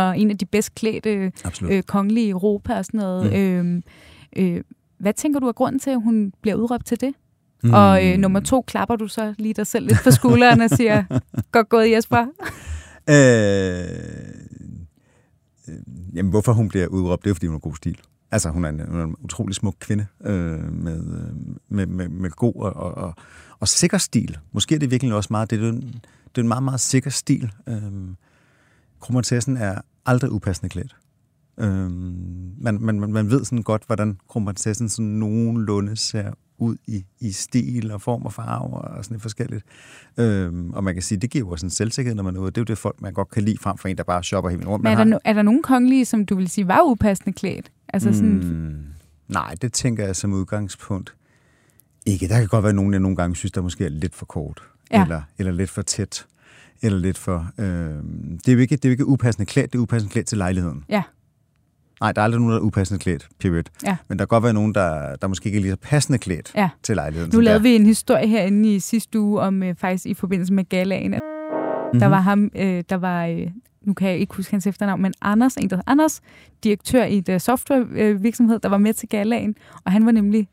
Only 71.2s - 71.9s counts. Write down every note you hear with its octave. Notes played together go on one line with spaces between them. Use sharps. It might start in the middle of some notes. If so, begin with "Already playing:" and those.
Already playing: D#4
C3 D#3 F#3 A3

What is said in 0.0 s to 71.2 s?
og en af de bedst klædte Absolut. øh, kongelige i Europa og sådan noget. Mm. Øh, øh, hvad tænker du er grunden til, at hun bliver udråbt til det? Mm. Og øh, nummer to, klapper du så lige dig selv lidt på skulderen og siger, godt gået Jesper? Øh, øh, jamen, hvorfor hun bliver udråbt, det er, fordi hun har god stil. Altså, hun er en, hun er en utrolig smuk kvinde øh, med, øh, med, med, med god og, og, og, og sikker stil. Måske er det virkelig også meget, det er, en, det er en meget, meget sikker stil. Øh, kronprinsessen er aldrig upassende klædt. Øh, man, man, man- ved sådan godt, hvordan kronprinsessen sådan nogenlunde ser ud i, i stil og form og farve og sådan lidt forskelligt. Øhm, og man kan sige, det giver jo også en selvsikkerhed, når man er ude. Det er jo det folk, man godt kan lide frem for en, der bare shopper helt rundt. Men er der, no, er der nogen kongelige, som du vil sige var upassende klædt? Altså sådan. Mm, nej, det tænker jeg som udgangspunkt ikke. Der kan godt være nogen, jeg nogle gange synes, der måske er lidt for kort. Ja. Eller, eller lidt for tæt. Eller lidt for... Øh, det, er jo ikke, det er jo ikke upassende klædt, det er upassende klædt til lejligheden. Ja. Nej, der er aldrig nogen, der er upassende klædt, period. Ja. Men der kan godt være nogen, der, der måske ikke er lige så passende klædt Ja. til lejligheden. Nu lavede der. vi en historie herinde i sidste uge om øh, faktisk i forbindelse med galaen, at